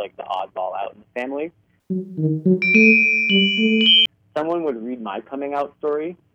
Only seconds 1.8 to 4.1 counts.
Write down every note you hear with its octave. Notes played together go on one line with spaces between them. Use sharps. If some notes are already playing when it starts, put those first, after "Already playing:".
F#3
D#3
F#3
D7
A3 D#7
G3 F#7
A3
F#7
G7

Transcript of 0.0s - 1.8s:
like the oddball out in the family.